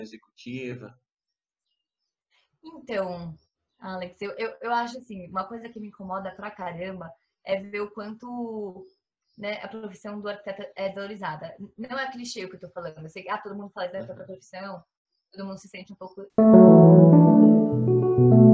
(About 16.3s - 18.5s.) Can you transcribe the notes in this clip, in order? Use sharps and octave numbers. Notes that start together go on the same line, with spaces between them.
A3
F#3
E3
E3
E3
D4
A3
A4
A4
B2
F#4
F#4
B2
A3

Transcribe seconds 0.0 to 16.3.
executiva? Então, Alex, eu, eu, eu acho assim, uma coisa que me incomoda pra caramba é ver o quanto né, a profissão do arquiteto é valorizada. Não é clichê o que eu tô falando. Eu sei que ah, todo mundo faz essa uhum. profissão, todo mundo se sente um pouco